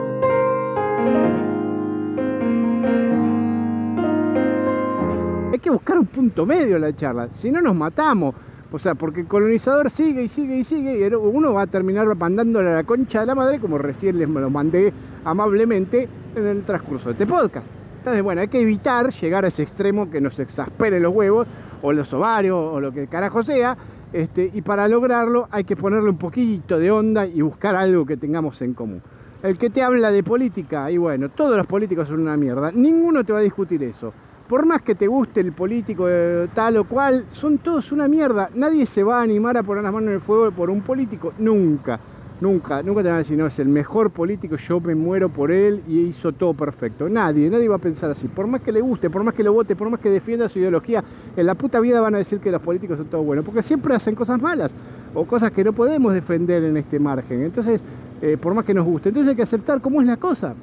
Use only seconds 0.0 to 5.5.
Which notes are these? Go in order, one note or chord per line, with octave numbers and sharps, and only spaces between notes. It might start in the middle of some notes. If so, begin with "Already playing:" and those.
Already playing: C3 D#3 G#3 A#4 C5
C5
A#4
G#4
A#3
C4
D#4
G#2 D#3 G#3 F4
C4
A#3
A#3
C4
A#3
G#2 D#3 G#3
F4
D#4
C4
C5
F2 F3 G#3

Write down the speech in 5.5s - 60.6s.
Hay que buscar un punto medio en la charla. Si no, nos matamos. O sea, porque el colonizador sigue y sigue y sigue y uno va a terminar mandándole a la concha de la madre como recién les lo mandé amablemente en el transcurso de este podcast. Entonces, bueno, hay que evitar llegar a ese extremo que nos exaspere los huevos o los ovarios o lo que carajo sea. Este, y para lograrlo hay que ponerle un poquito de onda y buscar algo que tengamos en común. El que te habla de política, y bueno, todos los políticos son una mierda, ninguno te va a discutir eso por más que te guste el político tal o cual, son todos una mierda. Nadie se va a animar a poner las manos en el fuego por un político, nunca. Nunca, nunca te van a decir, no, es el mejor político, yo me muero por él y hizo todo perfecto. Nadie, nadie va a pensar así. Por más que le guste, por más que lo vote, por más que defienda su ideología, en la puta vida van a decir que los políticos son todos buenos, porque siempre hacen cosas malas o cosas que no podemos defender en este margen. Entonces, eh, por más que nos guste, entonces hay que aceptar cómo es la cosa.